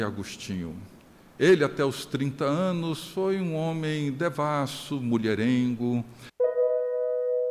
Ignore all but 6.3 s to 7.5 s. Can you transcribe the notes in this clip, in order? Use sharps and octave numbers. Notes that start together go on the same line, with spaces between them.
B4 D#5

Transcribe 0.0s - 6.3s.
Agostinho. Ele, até os 30 anos, foi um homem devasso, mulherengo,